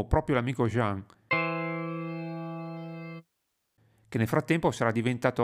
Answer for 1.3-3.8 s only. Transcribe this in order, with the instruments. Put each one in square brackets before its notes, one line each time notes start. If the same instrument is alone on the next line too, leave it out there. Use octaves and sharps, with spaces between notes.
[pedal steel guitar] E3 C5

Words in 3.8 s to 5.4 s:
che nel frattempo sarà diventato